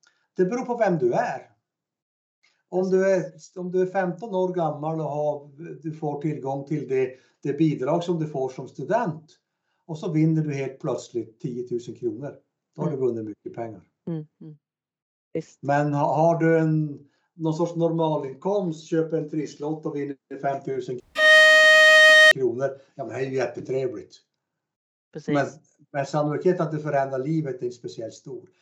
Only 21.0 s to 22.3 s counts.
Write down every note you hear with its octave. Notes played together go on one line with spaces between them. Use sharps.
D#5